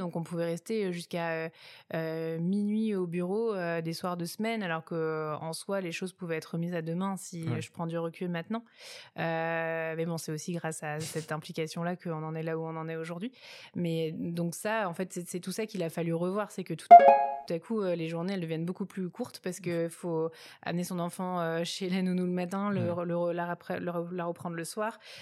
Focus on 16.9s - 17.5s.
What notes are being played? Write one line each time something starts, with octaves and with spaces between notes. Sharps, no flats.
F5
C#5
G#5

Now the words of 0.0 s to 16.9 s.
Donc, on pouvait rester jusqu'à minuit au bureau des soirs de semaine, alors que en soi, les choses pouvaient être mises à demain si je prends du recul maintenant. mais bon, c'est aussi grâce à cette implication-là qu'on en est là où on en est aujourd'hui. Mais donc ça, en fait, c'est tout ça qu'il a fallu revoir, c'est que tout